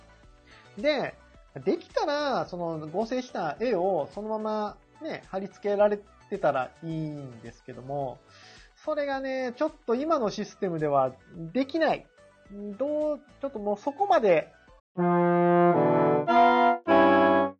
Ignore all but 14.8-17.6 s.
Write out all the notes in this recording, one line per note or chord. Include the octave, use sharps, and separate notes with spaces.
F3
B2 D3 E3 A4
B3 F4 F5 A#5
G2 C#4 E4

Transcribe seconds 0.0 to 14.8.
で、できたら、その合成した絵をそのままね、貼り付けられてたらいいんですけども、それがね、ちょっと今のシステムではできない。どう、ちょっともうそこまで